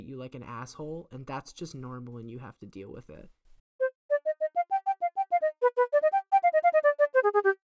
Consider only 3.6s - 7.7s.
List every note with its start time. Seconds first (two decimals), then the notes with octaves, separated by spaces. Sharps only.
3.80 C5
4.10 D5
4.26 D#5
4.41 D#5
4.56 F5
4.71 G5
4.87 G5
5.02 F5
5.17 G5
5.32 F5
5.42 D#5
5.62 B4
5.77 B4
5.93 D5
6.02 D#5
6.13 G5
6.32 G5
6.43 F5
6.53 D#5
6.64 F5
6.73 D#5
6.84 D5
6.99 D5
7.14 C5
7.23 G#4
7.34 G#4
7.44 G4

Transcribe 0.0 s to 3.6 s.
you like an asshole and that's just normal and you have to deal with it.